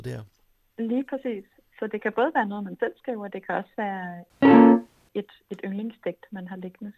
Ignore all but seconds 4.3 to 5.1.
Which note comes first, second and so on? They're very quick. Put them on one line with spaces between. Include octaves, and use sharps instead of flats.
C#4 A#4 A4 F4 A#3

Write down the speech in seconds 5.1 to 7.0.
et, et yndlingsdigt, man har liggende,